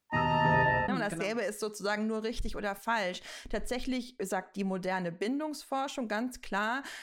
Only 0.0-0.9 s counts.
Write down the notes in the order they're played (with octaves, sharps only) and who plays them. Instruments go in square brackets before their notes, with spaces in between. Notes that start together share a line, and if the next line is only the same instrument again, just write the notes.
[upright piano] D#2 B2 E6 [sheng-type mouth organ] D#5 A#5 [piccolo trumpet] A5
[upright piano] F#1 C2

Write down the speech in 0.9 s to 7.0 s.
Mhm, Und als genau. gäbe es sozusagen nur richtig oder falsch. Tatsächlich sagt die moderne Bindungsforschung ganz klar,